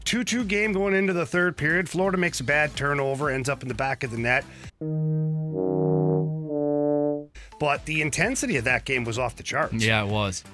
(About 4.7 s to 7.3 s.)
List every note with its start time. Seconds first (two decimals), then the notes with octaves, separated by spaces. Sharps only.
4.81 D#3
5.52 F#2
6.47 D3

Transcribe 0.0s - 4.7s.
Two two game going into the third period. Florida makes a bad turnover, ends up in the back of the net,